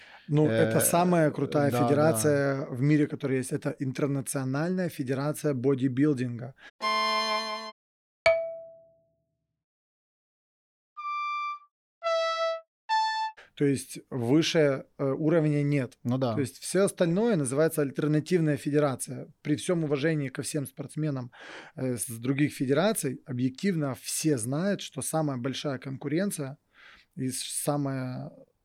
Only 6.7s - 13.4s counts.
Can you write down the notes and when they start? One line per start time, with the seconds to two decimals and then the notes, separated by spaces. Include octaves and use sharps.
6.81 A3 C6
8.26 E5
10.97 D6
12.03 E5
12.89 A5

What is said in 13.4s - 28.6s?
То есть выше э, уровня нет. Ну да. То есть все остальное называется альтернативная федерация. При всем уважении ко всем спортсменам э, с других федераций, объективно все знают, что самая большая конкуренция и самая